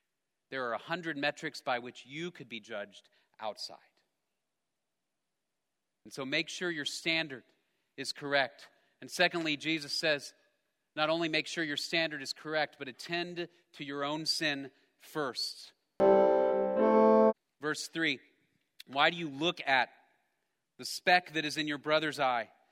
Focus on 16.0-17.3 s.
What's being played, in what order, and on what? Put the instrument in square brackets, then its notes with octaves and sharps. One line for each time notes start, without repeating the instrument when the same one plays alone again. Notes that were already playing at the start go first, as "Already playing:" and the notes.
Already playing: [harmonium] G3 [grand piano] C4 E4 A4
[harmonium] A3 [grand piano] C4 E4 A4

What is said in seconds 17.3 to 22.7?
Verse 3 Why do you look at the speck that is in your brother's eye,